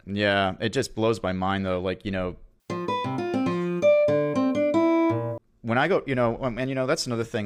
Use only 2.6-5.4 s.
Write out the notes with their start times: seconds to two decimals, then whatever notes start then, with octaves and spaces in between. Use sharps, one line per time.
2.70 F3
2.88 B4
3.04 C3
3.18 F4
3.34 C4
3.46 F3
3.82 D5
4.08 D3
4.35 C4
4.55 D4
4.74 E4
5.10 A#2